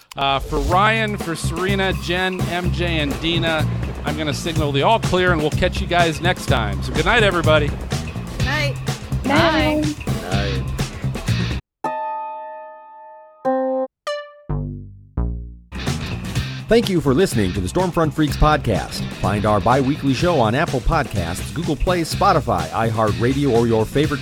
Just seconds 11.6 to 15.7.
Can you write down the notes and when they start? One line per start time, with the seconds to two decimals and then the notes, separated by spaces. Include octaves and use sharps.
11.84 D#5 A5
13.45 C4
14.07 D5
14.49 G1
15.17 A#1